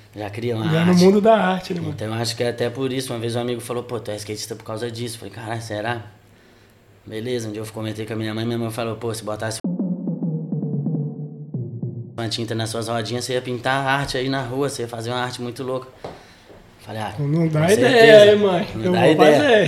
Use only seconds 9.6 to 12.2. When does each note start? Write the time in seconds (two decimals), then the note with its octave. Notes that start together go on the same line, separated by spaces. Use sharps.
9.64 F3
9.79 F#3
9.86 F3
10.07 E3
10.23 E3
10.29 D#3
10.52 D3
10.62 D3
10.73 C#3
10.86 D#3
10.95 D3
11.54 B2
11.60 A#2
11.83 A#2